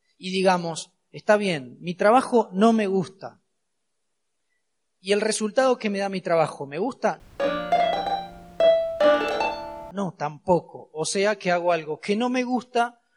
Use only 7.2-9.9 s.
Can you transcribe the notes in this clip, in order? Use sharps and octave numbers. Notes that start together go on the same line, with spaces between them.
F3 A#3 D4 C#5
F5
E5
G5
G5
E5
E3 A#3 D4 D5
A#4
A4
G5
A5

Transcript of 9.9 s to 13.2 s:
No, tampoco. O sea que hago algo que no me gusta